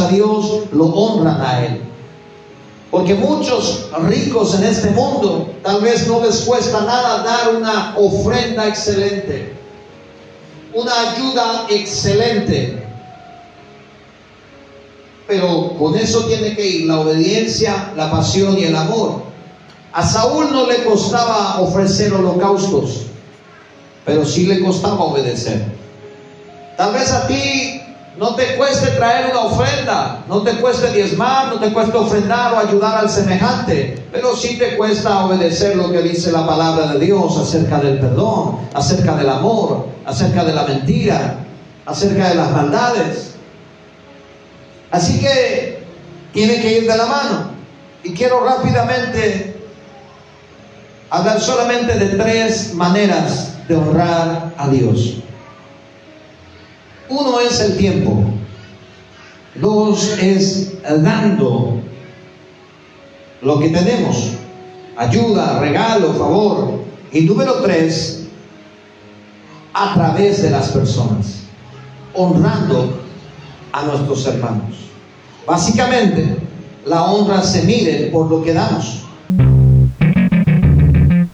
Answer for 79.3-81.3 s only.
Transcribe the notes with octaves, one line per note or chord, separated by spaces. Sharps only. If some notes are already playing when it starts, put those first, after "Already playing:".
Already playing: F#3
C2 C3
D#3 F#3
F#3 A#3
F3 G#3
D#3 F#3
D#2 C#3 F3
D#3
F3
F3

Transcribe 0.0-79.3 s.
a Dios, lo honran a Él. Porque muchos ricos en este mundo tal vez no les cuesta nada dar una ofrenda excelente, una ayuda excelente. Pero con eso tiene que ir la obediencia, la pasión y el amor. A Saúl no le costaba ofrecer holocaustos, pero sí le costaba obedecer. Tal vez a ti no te cueste traer una ofrenda, no te cueste diezmar, no te cueste ofrendar o ayudar al semejante, pero sí te cuesta obedecer lo que dice la palabra de Dios acerca del perdón, acerca del amor, acerca de la mentira, acerca de las maldades. Así que tiene que ir de la mano. Y quiero rápidamente hablar solamente de tres maneras de honrar a Dios. Uno es el tiempo. Dos es dando lo que tenemos. Ayuda, regalo, favor. Y número tres, a través de las personas. Honrando a nuestros hermanos. Básicamente, la honra se mide por lo que damos.